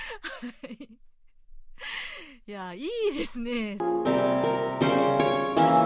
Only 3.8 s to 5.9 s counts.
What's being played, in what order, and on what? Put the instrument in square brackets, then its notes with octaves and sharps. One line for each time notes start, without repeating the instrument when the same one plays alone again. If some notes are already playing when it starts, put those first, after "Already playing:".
Already playing: [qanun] F3 A#3 C#4 G#4
C3 G3 C4 A#4
A#4
C#3 G3 C#4 C5
C#5
E3 A#3 C#4 E5